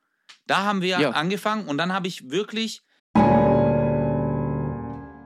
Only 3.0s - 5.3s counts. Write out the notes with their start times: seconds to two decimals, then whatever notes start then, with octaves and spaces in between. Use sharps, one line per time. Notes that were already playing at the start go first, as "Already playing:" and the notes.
3.15 D2 A#2 G3 C#4 G#5 B5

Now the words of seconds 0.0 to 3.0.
Da haben wir Ja. angefangen und dann habe ich wirklich